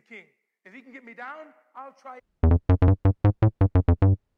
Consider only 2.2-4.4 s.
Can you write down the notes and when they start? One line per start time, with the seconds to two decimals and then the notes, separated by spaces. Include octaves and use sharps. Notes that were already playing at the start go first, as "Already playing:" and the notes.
2.43 E2
2.51 F2
2.69 F#2
2.82 F#2
2.88 G2
3.05 G2
3.24 G#2
3.42 A2
3.61 G2
3.75 F#2
3.88 F2
4.02 G2